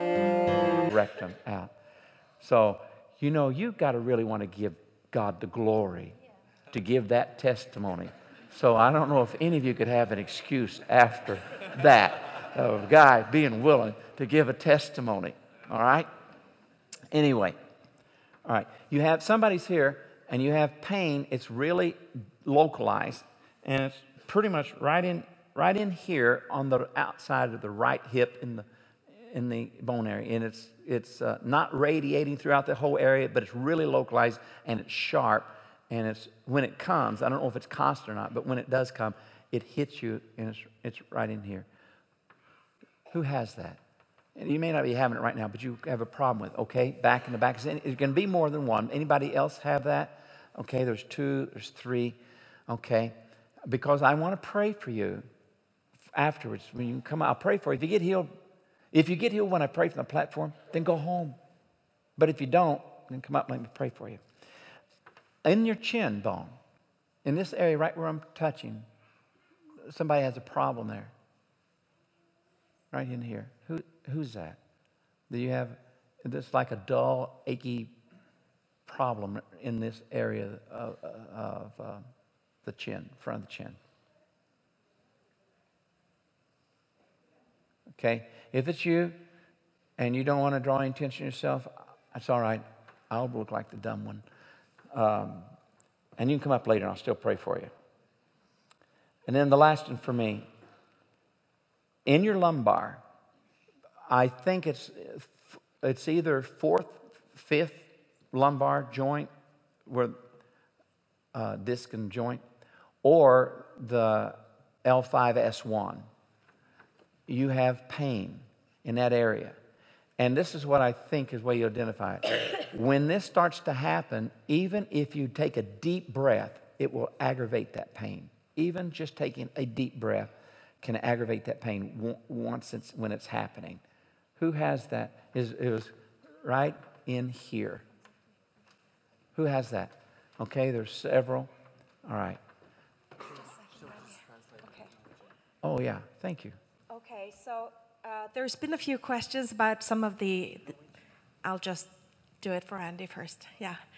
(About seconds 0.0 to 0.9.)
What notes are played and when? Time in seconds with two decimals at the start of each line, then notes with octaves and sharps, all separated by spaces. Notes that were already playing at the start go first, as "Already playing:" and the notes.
Already playing: F3 D4
0.15 G3
0.47 E3